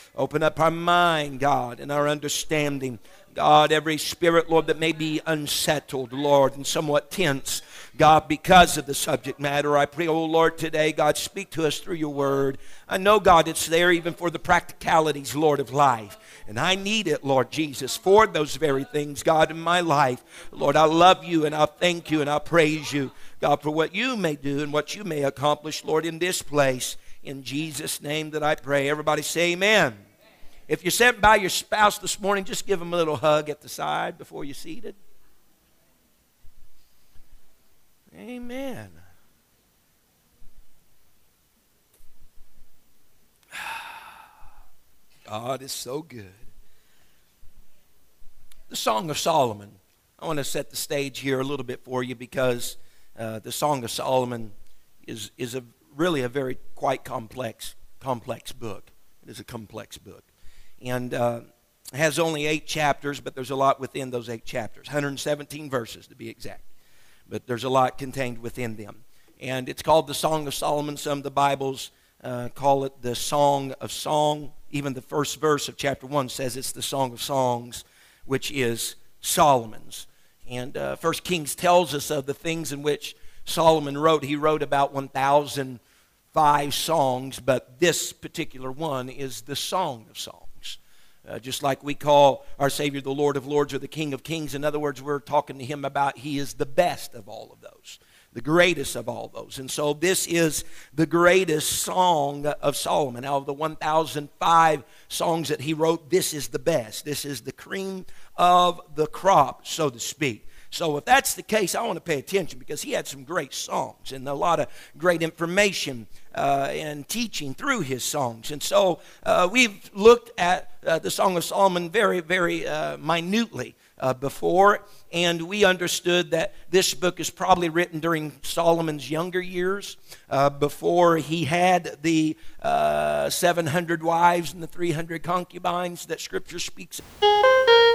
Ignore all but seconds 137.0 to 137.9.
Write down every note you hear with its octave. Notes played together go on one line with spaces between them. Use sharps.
G#4
C5
A#4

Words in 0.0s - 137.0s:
Open up our mind, God, and our understanding. God, every spirit, Lord, that may be unsettled, Lord, and somewhat tense. God, because of the subject matter. I pray, oh Lord, today, God, speak to us through your word. I know, God, it's there even for the practicalities, Lord, of life. And I need it, Lord Jesus, for those very things, God, in my life. Lord, I love you and I thank you and I praise you, God, for what you may do and what you may accomplish, Lord, in this place. In Jesus' name that I pray. Everybody say amen. If you're sitting by your spouse this morning, just give them a little hug at the side before you're seated. Amen. God is so good. The Song of Solomon. I want to set the stage here a little bit for you because uh, the Song of Solomon is, is a, really a very quite complex, complex book. It is a complex book. And uh, has only eight chapters, but there's a lot within those eight chapters 117 verses to be exact but there's a lot contained within them. And it's called the Song of Solomon. Some of the Bibles uh, call it the Song of Song. Even the first verse of chapter 1 says it's the Song of Songs, which is Solomon's. And uh, First Kings tells us of the things in which Solomon wrote. He wrote about 1,005 songs, but this particular one is the Song of Songs. Uh, just like we call our Savior the Lord of Lords or the King of Kings. In other words, we're talking to him about he is the best of all of those, the greatest of all those. And so this is the greatest song of Solomon. Out of the 1,005 songs that he wrote, this is the best. This is the cream of the crop, so to speak. So if that's the case, I want to pay attention because he had some great songs and a lot of great information uh, and teaching through his songs. And so uh, we've looked at uh, the Song of Solomon very, very uh, minutely uh, before, and we understood that this book is probably written during Solomon's younger years, uh, before he had the uh, 700 wives and the 300 concubines that Scripture speaks